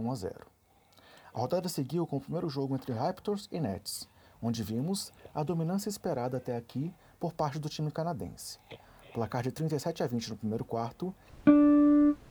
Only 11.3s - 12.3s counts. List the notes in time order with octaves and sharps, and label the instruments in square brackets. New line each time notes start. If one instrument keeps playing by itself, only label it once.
[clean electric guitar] D4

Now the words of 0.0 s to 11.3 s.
1 a 0. A rodada seguiu com o primeiro jogo entre Raptors e Nets, onde vimos a dominância esperada até aqui por parte do time canadense. Placar de 37 a 20 no primeiro quarto,